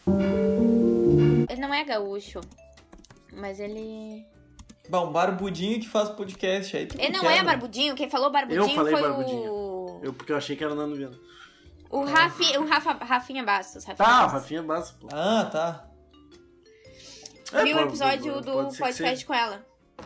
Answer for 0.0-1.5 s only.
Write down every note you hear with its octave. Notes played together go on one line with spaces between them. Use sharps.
G3
A4
A#3
F4
D2
A#3